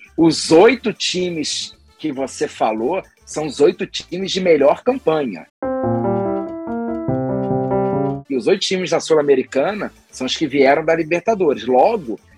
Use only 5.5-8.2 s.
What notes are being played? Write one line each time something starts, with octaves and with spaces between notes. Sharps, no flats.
C4
A#2
G3
E4
E4
A#3
E4
C3
G3
C3
G3
C#3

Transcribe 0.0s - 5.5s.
Os oito times que você falou são os oito times de melhor campanha.